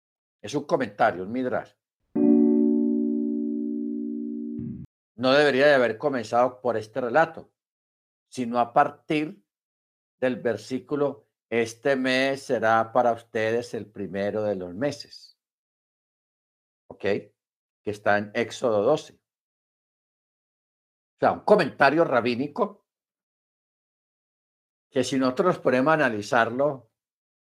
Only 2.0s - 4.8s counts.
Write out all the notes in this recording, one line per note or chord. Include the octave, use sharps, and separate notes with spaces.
A#3 D4 F#4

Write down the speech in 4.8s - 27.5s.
No debería de haber comenzado por este relato, sino a partir del versículo, este mes será para ustedes el primero de los meses. ¿Ok? Que está en Éxodo 12. Sea, un comentario rabínico que si nosotros ponemos a analizarlo,